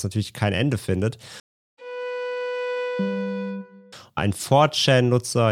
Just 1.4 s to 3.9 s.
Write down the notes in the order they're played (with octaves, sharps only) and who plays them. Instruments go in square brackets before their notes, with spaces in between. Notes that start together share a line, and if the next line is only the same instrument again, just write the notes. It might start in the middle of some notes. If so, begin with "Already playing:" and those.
[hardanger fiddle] B4
[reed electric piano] G3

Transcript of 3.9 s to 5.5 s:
Ein 4chan-Nutzer,